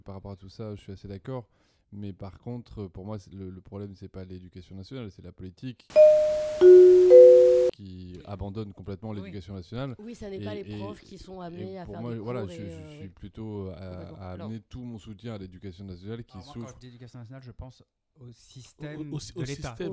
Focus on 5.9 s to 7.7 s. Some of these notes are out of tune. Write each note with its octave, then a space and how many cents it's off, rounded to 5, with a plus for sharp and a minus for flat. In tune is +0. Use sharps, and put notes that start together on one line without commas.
D#5 -30
F#4 -30
B4 +35